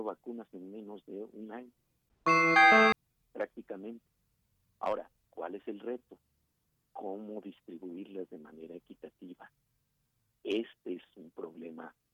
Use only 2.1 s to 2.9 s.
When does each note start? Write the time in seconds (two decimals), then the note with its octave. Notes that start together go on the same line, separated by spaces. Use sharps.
2.26 E3 C#6 C7 E7
2.56 G5 D#6 G#6 C7
2.71 A3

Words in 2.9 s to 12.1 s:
prácticamente. Ahora, ¿cuál es el reto? ¿Cómo distribuirlas de manera equitativa? Este es un problema